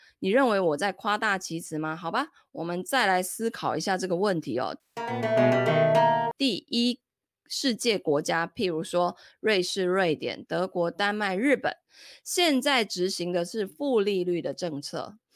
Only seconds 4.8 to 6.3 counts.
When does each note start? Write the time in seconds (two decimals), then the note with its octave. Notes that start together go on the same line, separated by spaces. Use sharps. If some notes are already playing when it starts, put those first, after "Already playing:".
4.97 A#3
5.07 A#2 B3
5.23 A3
5.36 B2 G#3
5.52 G3
5.66 D#3 A3
5.95 A#3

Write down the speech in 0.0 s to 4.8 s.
你认为我在夸大其词吗？好吧，我们再来思考一下这个问题哦。